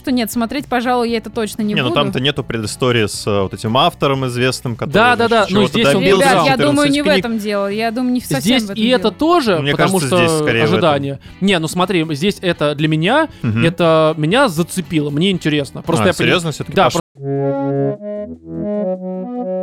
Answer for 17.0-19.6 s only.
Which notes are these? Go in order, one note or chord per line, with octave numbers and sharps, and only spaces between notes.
C#3
C#4
C#3
G#3
G#3
E2
E2
G#3
F#3
F#3
B3
F#3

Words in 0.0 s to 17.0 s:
что нет, смотреть, пожалуй, я это точно не, Не, ну буду. там-то нету предыстории с э, вот этим автором известным, который Да, да, да, ну, здесь он. Ребят, я 14 думаю, не в книг. этом дело. Я думаю, не совсем Здесь в этом и это дело. тоже, Мне потому кажется, что здесь скорее в ожидание. Не, ну смотри, здесь это для меня, Мгм. это меня зацепило, мне интересно. Просто А, я пони- серьезно, все-таки Да, пошло?